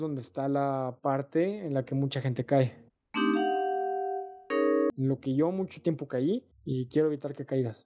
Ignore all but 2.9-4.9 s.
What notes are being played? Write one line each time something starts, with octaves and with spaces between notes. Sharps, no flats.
A3 C4 D4 D#4 G4
G4 F5 F#5
C#4 D#4 G#4 A#4 C#5